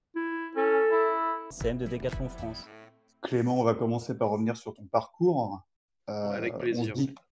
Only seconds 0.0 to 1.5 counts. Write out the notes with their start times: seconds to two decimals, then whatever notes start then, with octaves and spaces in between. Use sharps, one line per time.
0.16 E4
0.57 C#4 A4
0.91 E4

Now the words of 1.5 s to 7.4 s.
CM de Decathlon France. Clément, on va commencer par revenir sur ton parcours. Euh, avec plaisir. On se dit,